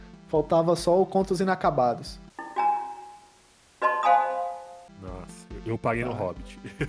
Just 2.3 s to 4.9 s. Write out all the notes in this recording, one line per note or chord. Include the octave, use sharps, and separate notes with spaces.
E4
F#4 G#5 A#5
F#4 B4 D#5 A5 C6
C5 F5 G#5 A5 B5 D#6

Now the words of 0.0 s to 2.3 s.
Faltava só o Contos Inacabados.